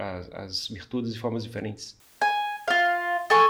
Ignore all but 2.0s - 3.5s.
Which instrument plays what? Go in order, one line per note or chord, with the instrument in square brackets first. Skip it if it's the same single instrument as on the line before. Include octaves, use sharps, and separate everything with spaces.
[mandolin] G#5
F4 F5
A4 G#5 C#6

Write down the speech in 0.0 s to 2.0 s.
às virtudes de formas diferentes.